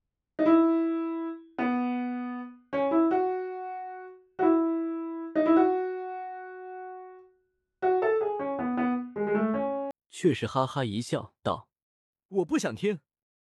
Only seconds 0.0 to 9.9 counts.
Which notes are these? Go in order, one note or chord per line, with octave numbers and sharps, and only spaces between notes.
D#4
E4
B3
C#4
E4
F#4
F#4
E4
D#4
E4
F#4
F#4
A4
G#4
C#4
B3
B3
G#3
G#3
A3
C#4